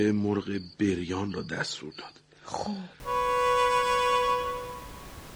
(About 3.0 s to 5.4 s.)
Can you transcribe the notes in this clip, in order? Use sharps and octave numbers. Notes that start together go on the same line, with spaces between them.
B4 C#5